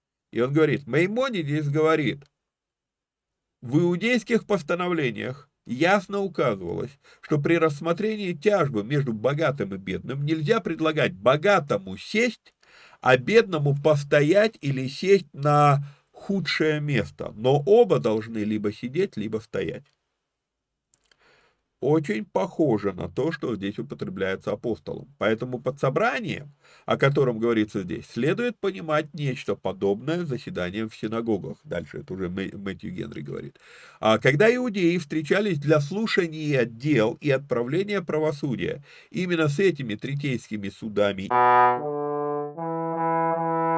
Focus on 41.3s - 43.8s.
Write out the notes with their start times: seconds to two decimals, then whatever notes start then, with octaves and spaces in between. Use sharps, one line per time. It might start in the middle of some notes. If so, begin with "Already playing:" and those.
Already playing: B2
41.79 D3
42.57 E3
42.95 E3
43.34 E3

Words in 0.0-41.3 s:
И он говорит, Маймонидис говорит, в иудейских постановлениях ясно указывалось, что при рассмотрении тяжбы между богатым и бедным нельзя предлагать богатому сесть, а бедному постоять или сесть на худшее место, но оба должны либо сидеть, либо стоять очень похоже на то, что здесь употребляется апостолом. Поэтому под собранием, о котором говорится здесь, следует понимать нечто подобное заседанием в синагогах. Дальше это уже Мэтью Генри говорит. А когда иудеи встречались для слушания дел и отправления правосудия, именно с этими третейскими судами